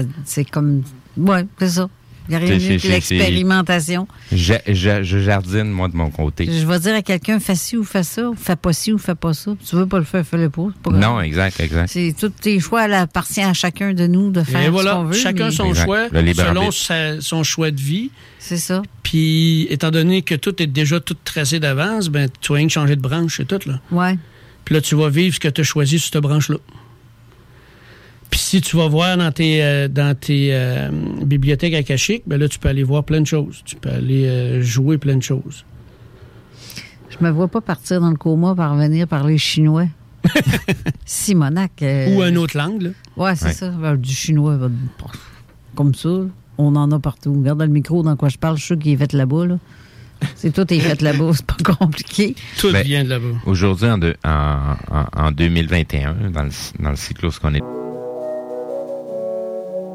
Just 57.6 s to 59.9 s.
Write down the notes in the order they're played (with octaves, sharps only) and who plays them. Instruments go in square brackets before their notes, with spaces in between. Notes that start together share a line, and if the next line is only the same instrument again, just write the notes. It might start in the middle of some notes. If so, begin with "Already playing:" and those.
Already playing: [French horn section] B2 D#3
[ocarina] A4
[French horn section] B2 D#3 [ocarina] B4
[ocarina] E5
D#5
B4
C#5
C#5
[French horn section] F#3 A3 [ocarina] C#5
[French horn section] D#3 F#3